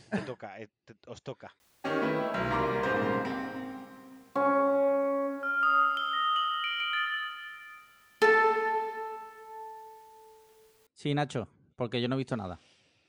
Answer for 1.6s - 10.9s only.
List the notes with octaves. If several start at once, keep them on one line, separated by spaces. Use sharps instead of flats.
D#3 C#4 G4
A3 E4 B4
B1
C2 A#3 A#5 C6 D6
D#1 G#2 C#3 A#3 C4 C5
C4
C#4
F6
D#6
E6
G7
A#6
F#7
D7
D7
A6
A4 A5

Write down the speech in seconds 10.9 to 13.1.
Sí, Nacho, porque yo no he visto nada.